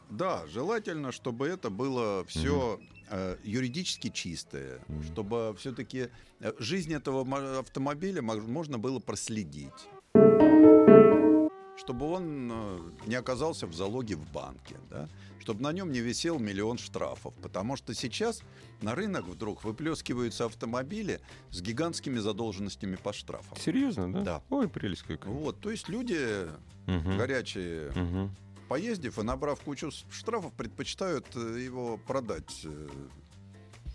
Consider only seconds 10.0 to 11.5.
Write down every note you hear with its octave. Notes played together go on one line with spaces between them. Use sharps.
A3
D#4
A4
A3
D#4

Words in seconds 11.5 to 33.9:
Чтобы он э, не оказался в залоге в банке, да? чтобы на нем не висел миллион штрафов. Потому что сейчас на рынок вдруг выплескиваются автомобили с гигантскими задолженностями по штрафам. Серьезно, да? Да. Ой, прелесть какая. Вот, то есть люди Мгм. горячие Мгм. поездив и набрав кучу штрафов, предпочитают э, его продать, э,